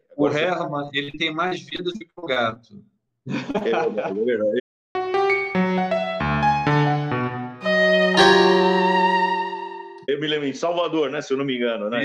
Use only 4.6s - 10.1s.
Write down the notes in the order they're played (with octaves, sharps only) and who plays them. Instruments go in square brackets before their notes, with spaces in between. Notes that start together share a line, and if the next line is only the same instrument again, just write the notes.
[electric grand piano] F#4
G4
C#7
F#3
F#5
E5
D2
G#5
D3
F#5
B2
[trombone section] F#3 [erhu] D#5
[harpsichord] F4 G4 C#5 [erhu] A#5